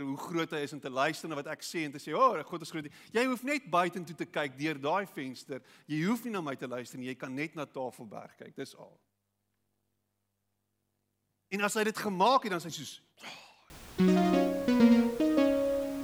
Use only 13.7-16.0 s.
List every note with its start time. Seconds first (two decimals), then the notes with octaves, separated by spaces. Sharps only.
13.98 F#3 F#4
14.08 D#4 D#5
14.16 F4 F5
14.25 D#4 D#5
14.33 C#4 C#5
14.68 B3 B4
14.80 A#3 A#4
14.91 A#3 A#4
15.20 D#4 D#5
15.37 C#4 C#5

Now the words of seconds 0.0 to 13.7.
hoe groot hy is en te luister na wat ek sê en te sê, "O, oh, God is groot." Jy hoef net buitentoe te kyk deur daai venster. Jy hoef nie na my te luister nie. Jy kan net na Tafelberg kyk. Dis al. En as hy dit gemaak het, dan sê hy soos, oh,